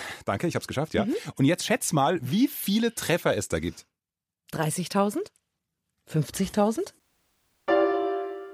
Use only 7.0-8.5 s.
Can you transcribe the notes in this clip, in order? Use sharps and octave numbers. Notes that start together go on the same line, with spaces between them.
E4 F4 G4 D5 F5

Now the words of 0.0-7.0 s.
danke, ich habe es geschafft, ja. Und jetzt schätz mal, wie viele Treffer es da gibt. 30.000? 50.000?